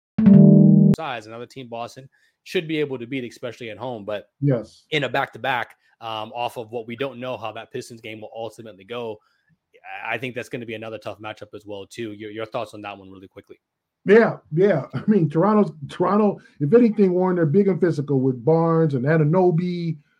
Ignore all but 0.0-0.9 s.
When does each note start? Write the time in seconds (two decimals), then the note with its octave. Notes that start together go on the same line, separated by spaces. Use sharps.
0.19 A3
0.26 G3
0.34 D#3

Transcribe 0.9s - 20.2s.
size, another team Boston should be able to beat, especially at home. But yes, in a back to back, off of what we don't know how that Pistons game will ultimately go, I think that's going to be another tough matchup as well too. Your, your thoughts on that one really quickly? Yeah, yeah. I mean, Toronto's Toronto. If anything, Warren, they're big and physical with Barnes and Anunoby,